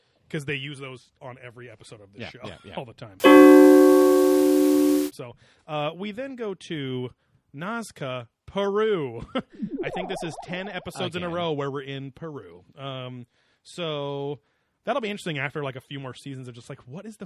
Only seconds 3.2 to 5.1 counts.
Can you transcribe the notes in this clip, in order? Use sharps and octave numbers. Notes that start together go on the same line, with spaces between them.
D4 F#4 C5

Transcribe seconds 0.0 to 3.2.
because they use those on every episode of this Yeah, show yeah, all the time.